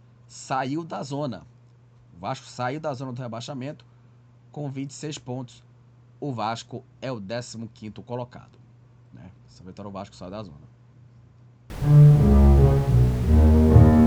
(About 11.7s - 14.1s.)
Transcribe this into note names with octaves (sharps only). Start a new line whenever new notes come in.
D3
C#2
C#3
B1
D#2
D#2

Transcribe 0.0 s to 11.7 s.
saiu da zona. O Vasco saiu da zona do rebaixamento com 26 pontos. O Vasco é o 15 colocado. Né? Essa vitória, o Vasco saiu da zona.